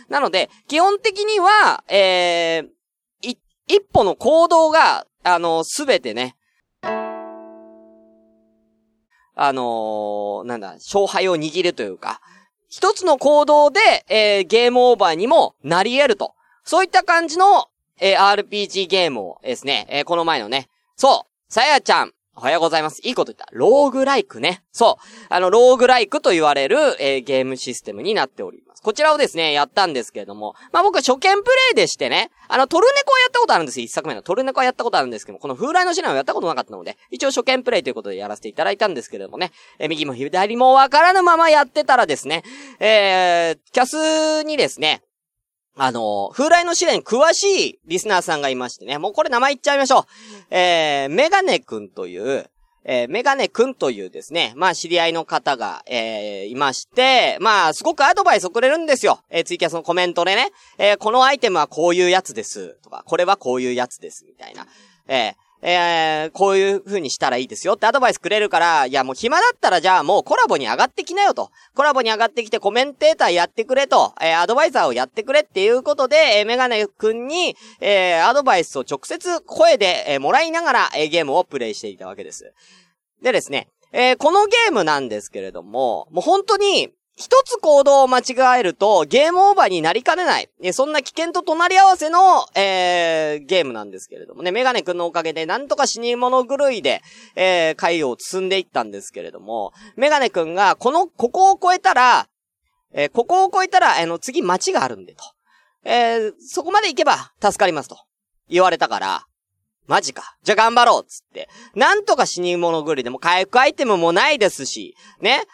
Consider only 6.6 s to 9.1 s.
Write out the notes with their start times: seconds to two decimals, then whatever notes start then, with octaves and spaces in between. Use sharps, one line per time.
6.83 A3 E4 F#4